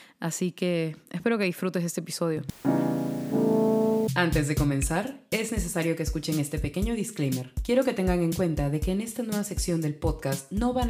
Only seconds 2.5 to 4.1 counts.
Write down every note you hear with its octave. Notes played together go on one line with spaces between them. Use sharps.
C#3 E3 G3 B3 D#4
C#3 E3 G3 A3 B3 D#4